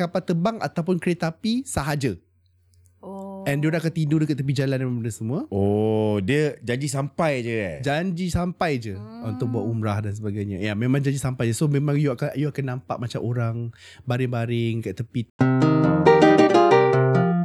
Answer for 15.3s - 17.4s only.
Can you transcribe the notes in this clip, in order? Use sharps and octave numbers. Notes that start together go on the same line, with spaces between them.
C3
D#3
F2
D#3 G4 A#4
D#4 G4
G3
D#4 G4
G3 G4
F4 G#4
C3 G4 A#4
C3
F3